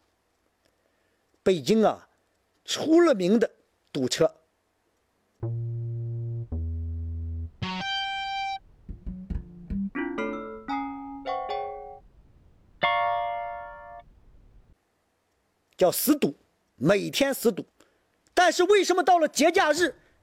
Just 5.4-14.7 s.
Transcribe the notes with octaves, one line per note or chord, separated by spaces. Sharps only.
A#2
E2
F#3
G5
F3
F#3
D3 F3
G3
C4 D4 E4 F4
A3 A4 C#5 B5 F6 C7
E6
C#4 G#5 A#5 D#6 C7
B4 C5 E5 F#5 G5 C#6
G#4 C#5 F#5 G5
D5 F5 A#5 C#6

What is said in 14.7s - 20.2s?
叫死堵，每天死堵。但是为什么到了节假日，